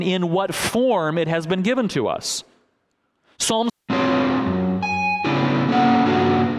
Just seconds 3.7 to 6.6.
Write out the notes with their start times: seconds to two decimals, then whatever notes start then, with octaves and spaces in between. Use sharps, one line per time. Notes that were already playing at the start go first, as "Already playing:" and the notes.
3.90 G#3 C4 F4 G4 C#5
4.46 F#2
4.83 G#5
5.24 C#3 B3 C#4 D4 E4 G4
5.69 A#3 C#4 A4 F#5
6.05 G2 C#3 A#3 D4 F4 F#4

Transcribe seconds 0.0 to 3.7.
in what form it has been given to us. Psalm